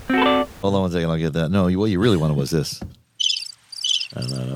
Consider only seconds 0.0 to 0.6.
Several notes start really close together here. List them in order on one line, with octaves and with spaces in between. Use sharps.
C4 F#4 A4 B4 D5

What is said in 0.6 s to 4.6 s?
Hold on one second. I'll get that. No, you- what you really wanted was this. I don't know.